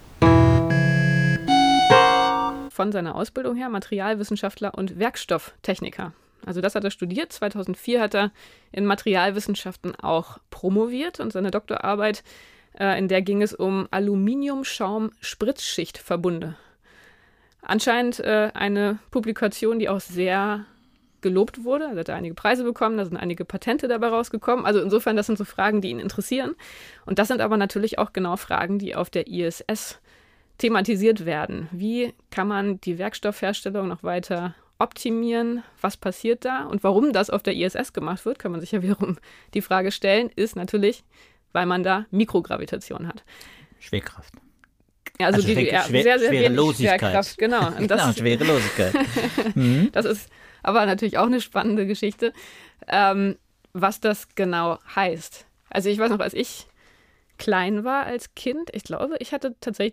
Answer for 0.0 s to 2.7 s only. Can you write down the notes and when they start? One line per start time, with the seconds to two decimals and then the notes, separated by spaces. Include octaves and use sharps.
0.22 E2 G2 B2 E3 E4
0.70 C#3 F3 G#6
1.48 C#4 F#5
1.90 C#4 A#4 C5 A#5 D6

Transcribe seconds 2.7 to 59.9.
von seiner Ausbildung her Materialwissenschaftler und Werkstofftechniker. Also das hat er studiert. 2004 hat er in Materialwissenschaften auch promoviert und seine Doktorarbeit, äh, in der ging es um Aluminiumschaum-Spritzschichtverbunde. Anscheinend äh, eine Publikation, die auch sehr gelobt wurde. Er hat einige Preise bekommen, da sind einige Patente dabei rausgekommen. Also insofern, das sind so Fragen, die ihn interessieren. Und das sind aber natürlich auch genau Fragen, die auf der ISS thematisiert werden. Wie kann man die Werkstoffherstellung noch weiter optimieren? Was passiert da? Und warum das auf der ISS gemacht wird, kann man sich ja wiederum die Frage stellen, ist natürlich, weil man da Mikrogravitation hat. Schwerkraft. Also, also die, ja, schwer, sehr, sehr wenig Schwerkraft, genau. Und das, genau, Schwerelosigkeit. mhm. Das ist aber natürlich auch eine spannende Geschichte, ähm, was das genau heißt. Also ich weiß noch, als ich klein war als Kind, ich glaube, ich hatte tatsächlich